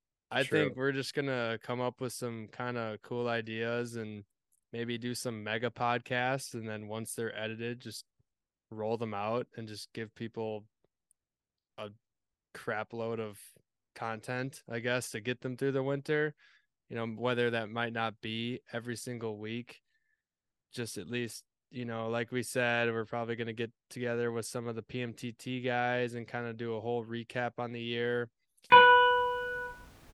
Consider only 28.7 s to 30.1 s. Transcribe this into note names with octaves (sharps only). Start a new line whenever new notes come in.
B4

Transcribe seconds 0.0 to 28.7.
I True. think we're just gonna come up with some kind of cool ideas and maybe do some mega podcasts, and then once they're edited, just roll them out and just give people a crap load of content, I guess, to get them through the winter. You know, whether that might not be every single week, just at least, you know, like we said, we're probably gonna get together with some of the PMTT guys and kind of do a whole recap on the year.